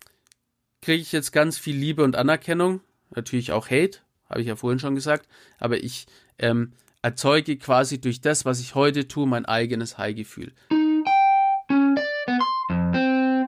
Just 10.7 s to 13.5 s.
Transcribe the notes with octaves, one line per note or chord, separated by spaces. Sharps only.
D#4
G5
C#4
D5
B3
C6
F2
C4